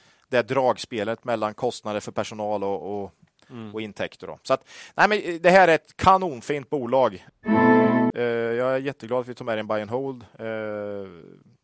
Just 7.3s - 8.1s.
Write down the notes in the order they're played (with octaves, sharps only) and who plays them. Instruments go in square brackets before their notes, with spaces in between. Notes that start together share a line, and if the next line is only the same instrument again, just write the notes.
[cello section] B2 A3 C4 E4 A4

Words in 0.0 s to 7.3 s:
det dragspelet mellan kostnader för personal och, och, Mm. och intäkter? Då? Så att, nej, men det här är ett kanonfint bolag.